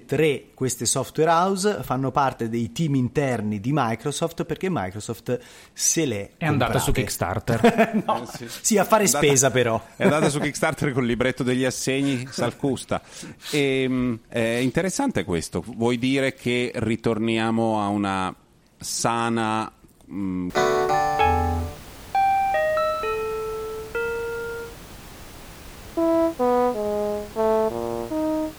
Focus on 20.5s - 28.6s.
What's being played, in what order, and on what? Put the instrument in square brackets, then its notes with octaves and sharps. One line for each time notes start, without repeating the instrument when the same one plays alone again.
[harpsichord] D3 A3 B3 [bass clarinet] F#4 [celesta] A4
[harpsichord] D3 [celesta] G5 A6
[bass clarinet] E2 [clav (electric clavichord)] A4 G#5
[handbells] G5
D#5
E6
A4
A#4
[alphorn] E4
B3
G#3
A3
A#2
D#4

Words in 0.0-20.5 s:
tre queste software house fanno parte dei team interni di Microsoft perché Microsoft se le è andata su Kickstarter no. eh, sì. sì. a fare andata, spesa però è andata su Kickstarter con il libretto degli assegni Salcusta e, ehm, è interessante questo vuoi dire che ritorniamo a una sana mh,